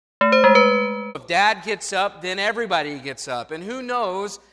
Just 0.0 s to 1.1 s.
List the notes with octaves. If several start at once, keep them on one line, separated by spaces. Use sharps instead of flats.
A3
C5
G#3
B4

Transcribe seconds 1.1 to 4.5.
if dad gets up, then everybody gets up. And who knows